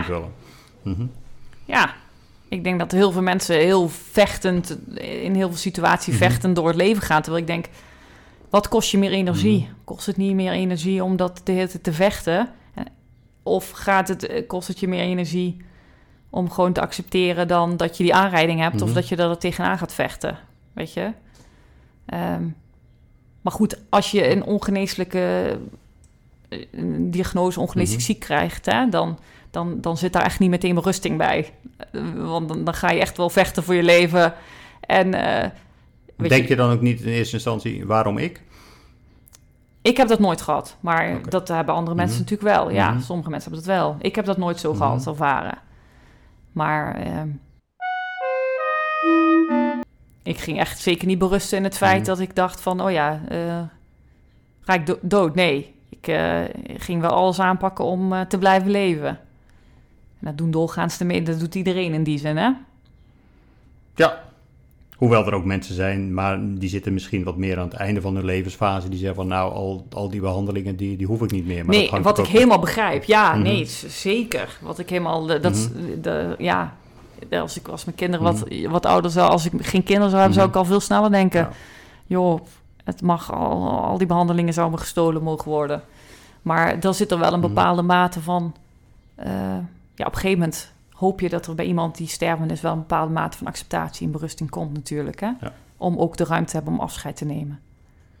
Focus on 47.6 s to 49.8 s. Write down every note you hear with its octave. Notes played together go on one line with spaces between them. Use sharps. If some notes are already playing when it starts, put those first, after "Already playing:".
F#5
C5
D#5
E4
B3 D4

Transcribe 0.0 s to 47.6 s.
invullen. Mhm. ja. Ik denk dat heel veel mensen heel vechtend, in heel veel situaties Mhm. vechtend door het leven gaan. Terwijl ik denk, wat kost je meer energie? Mhm. Kost het niet meer energie om dat de hele tijd te vechten? Of gaat het, eh, kost het je meer energie om gewoon te accepteren dan dat je die aanrijding hebt... of Mhm. dat je er tegenaan gaat vechten, weet je? Ehm, maar goed, als je een ongeneeslijke eh, een diagnose ongeneeslijk Mhm. ziek krijgt, hè, dan, dan, dan zit daar echt niet meteen berusting bij. Eh, Want dan, dan ga je echt wel vechten voor je leven. En weet Denk je, je dan ook niet in eerste instantie, waarom ik? ik heb dat nooit gehad, maar dat hebben andere mensen Mhm. natuurlijk wel. Ja, Mhm. sommige mensen hebben dat wel. Ik heb dat nooit zo Mhm. gehad, ervaren. Maar eh,